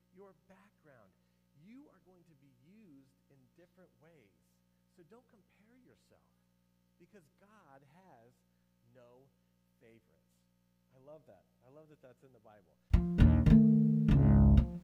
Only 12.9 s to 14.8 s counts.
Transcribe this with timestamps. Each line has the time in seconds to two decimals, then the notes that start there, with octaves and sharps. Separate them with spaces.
12.93 F3
13.18 A#1 D#2
13.46 D#3 A3
14.08 G#1 C#2
14.57 F3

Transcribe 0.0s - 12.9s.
your background. You are going to be used in different ways. So don't compare yourself because God has no favorites. I love that. I love that that's in the Bible.